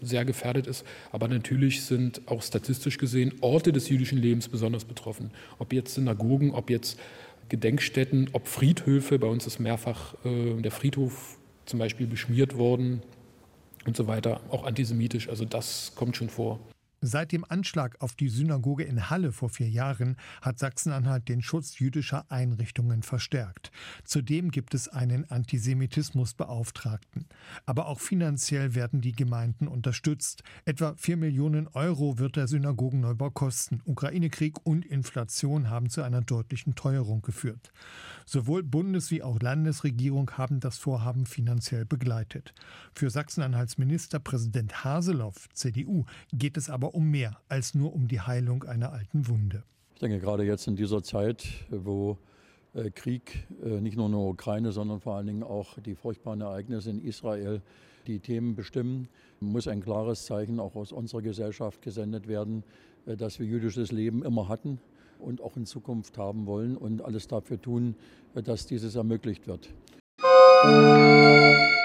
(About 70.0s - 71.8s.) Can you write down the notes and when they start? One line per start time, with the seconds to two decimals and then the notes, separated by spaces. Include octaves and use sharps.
70.24 C5 F#5 D#6
70.64 D3 A3
70.99 F5 C#7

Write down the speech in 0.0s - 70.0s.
sehr gefährdet ist. Aber natürlich sind auch statistisch gesehen Orte des jüdischen Lebens besonders betroffen. Ob jetzt Synagogen, ob jetzt Gedenkstätten, ob Friedhöfe. Bei uns ist mehrfach äh, der Friedhof zum Beispiel beschmiert worden und so weiter, auch antisemitisch. Also das kommt schon vor. Seit dem Anschlag auf die Synagoge in Halle vor vier Jahren hat Sachsen-Anhalt den Schutz jüdischer Einrichtungen verstärkt. Zudem gibt es einen Antisemitismusbeauftragten. Aber auch finanziell werden die Gemeinden unterstützt. Etwa vier Millionen Euro wird der Synagogenneubau kosten. Ukraine-Krieg und Inflation haben zu einer deutlichen Teuerung geführt. Sowohl Bundes- wie auch Landesregierung haben das Vorhaben finanziell begleitet. Für Sachsen-Anhalts Ministerpräsident Haseloff, CDU, geht es aber um mehr als nur um die Heilung einer alten Wunde. Ich denke, gerade jetzt in dieser Zeit, wo äh, Krieg äh, nicht nur in der Ukraine, sondern vor allen Dingen auch die furchtbaren Ereignisse in Israel die Themen bestimmen, muss ein klares Zeichen auch aus unserer Gesellschaft gesendet werden, äh, dass wir jüdisches Leben immer hatten und auch in Zukunft haben wollen und alles dafür tun, dass dieses ermöglicht wird.